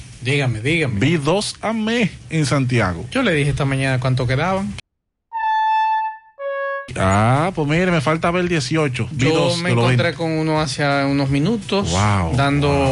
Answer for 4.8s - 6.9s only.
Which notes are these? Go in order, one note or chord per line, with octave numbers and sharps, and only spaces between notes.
A5
C#5